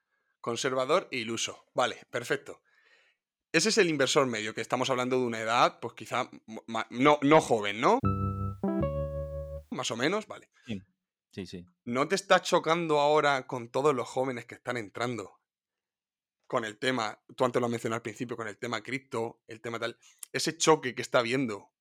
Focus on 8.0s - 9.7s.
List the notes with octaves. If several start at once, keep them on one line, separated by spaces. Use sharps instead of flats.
C#2 G2 E6
G3 E4
D2 C#5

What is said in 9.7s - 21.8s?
Más o menos, vale. Sí, sí, sí. ¿No te está chocando ahora con todos los jóvenes que están entrando? Con el tema, tú antes lo mencionado al principio, con el tema cripto, el tema tal, ese choque que está habiendo.